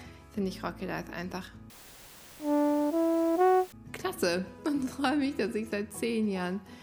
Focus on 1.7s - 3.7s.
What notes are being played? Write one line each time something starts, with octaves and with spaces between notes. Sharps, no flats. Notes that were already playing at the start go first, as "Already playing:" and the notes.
D4
E4
F#4